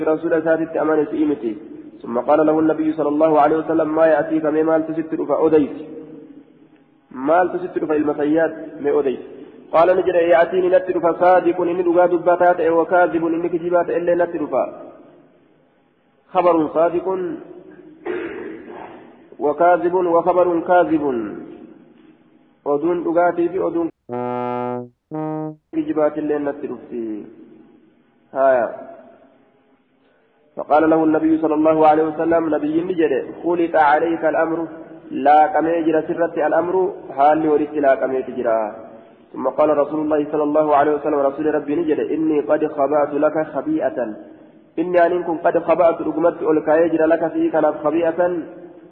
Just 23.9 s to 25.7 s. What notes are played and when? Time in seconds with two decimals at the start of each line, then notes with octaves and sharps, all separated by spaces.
24.09 B2
25.12 D#3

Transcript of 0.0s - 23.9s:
برسول ساتت أمان سئمتي ثم قال له النبي صلى الله عليه وسلم ما يأتيك مما تستر فأوديت. ما تستر فالمسيات ما أوديت قال نجد يأتيني نتر فصادق إني لغا دباتات وكاذب إني كجبات إلا نتر خبر صادق وكاذب وخبر كاذب. ودون دغاتي في ودون